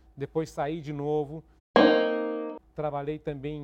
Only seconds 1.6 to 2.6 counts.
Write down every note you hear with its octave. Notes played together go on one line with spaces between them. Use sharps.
A#3 C4 D#4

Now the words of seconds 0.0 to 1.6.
depois saí de novo,